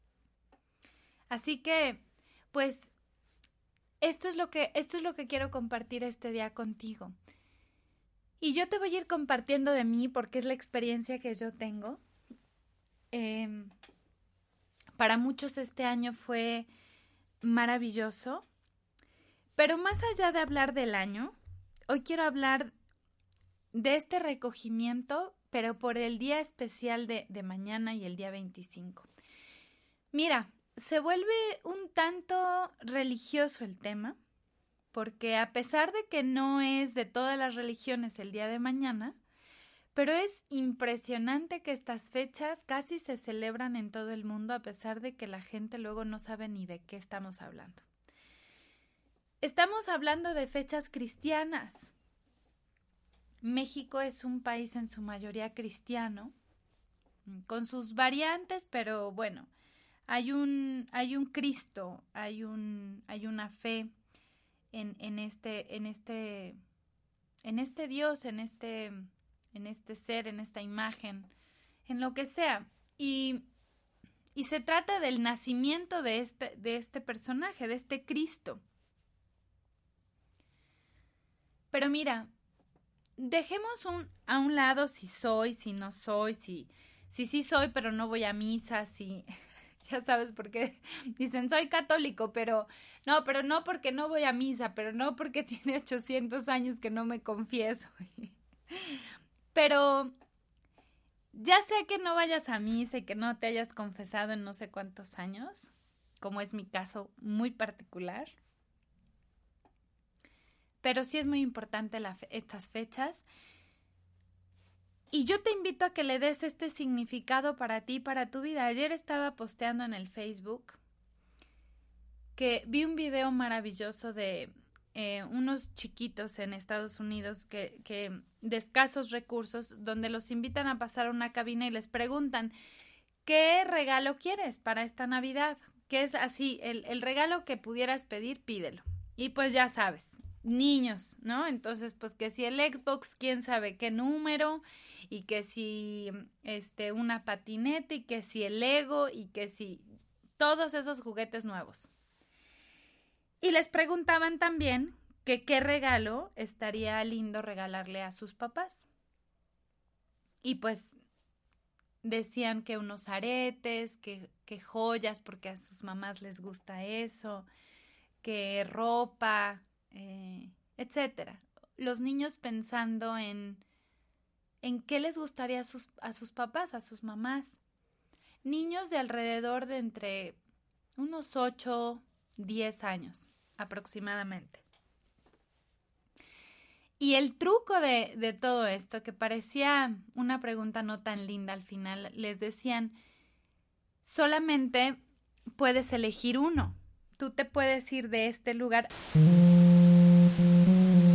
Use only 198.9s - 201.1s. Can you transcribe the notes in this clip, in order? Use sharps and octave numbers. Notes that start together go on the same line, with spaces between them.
D#3
F3
F3
F#3
F3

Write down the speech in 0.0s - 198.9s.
Así que, pues, esto es lo que, esto es lo que quiero compartir este día contigo. Y yo te voy a ir compartiendo de mí porque es la experiencia que yo tengo. Em, para muchos este año fue maravilloso. Pero más allá de hablar del año, hoy quiero hablar de este recogimiento, pero por el día especial de, de mañana y el día 25. Mira, se vuelve un tanto religioso el tema, porque a pesar de que no es de todas las religiones el día de mañana, pero es impresionante que estas fechas casi se celebran en todo el mundo a pesar de que la gente luego no sabe ni de qué estamos hablando. Estamos hablando de fechas cristianas, México es un país en su mayoría cristiano, con sus variantes, pero bueno, hay un, hay un Cristo, hay, un, hay una fe en, en, este, en, este, en este Dios, en este, en este ser, en esta imagen, en lo que sea. Y, y se trata del nacimiento de este, de este personaje, de este Cristo. Pero mira, dejemos un, a un lado si soy, si no soy, si, si sí soy, pero no voy a misa, si ya sabes por qué dicen soy católico, pero no, pero no porque no voy a misa, pero no porque tiene 800 años que no me confieso. pero ya sea que no vayas a misa y que no te hayas confesado en no sé cuántos años, como es mi caso muy particular, pero sí es muy importante estas fechas. Y yo te invito a que le des este significado para ti, para tu vida. Ayer estaba posteando en el Facebook que vi un video maravilloso de eh, unos chiquitos en Estados Unidos que, que de escasos recursos, donde los invitan a pasar a una cabina y les preguntan ¿qué regalo quieres para esta Navidad? Que es así, el, el regalo que pudieras pedir, pídelo. Y pues ya sabes, niños, ¿no? Entonces, pues que si el Xbox, quién sabe qué número, y que si este una patineta, y que si el Lego, y que si todos esos juguetes nuevos. Y les preguntaban también que qué regalo estaría lindo regalarle a sus papás. Y pues decían que unos aretes, que, que joyas, porque a sus mamás les gusta eso, que ropa, eh, etcétera. Los niños pensando en, en qué les gustaría a sus, a sus papás, a sus mamás. Niños de alrededor de entre unos 8, 10 años aproximadamente. Y el truco de, de, todo esto, que parecía una pregunta no tan linda al final, les decían, solamente puedes elegir uno tú te puedes ir de este lugar.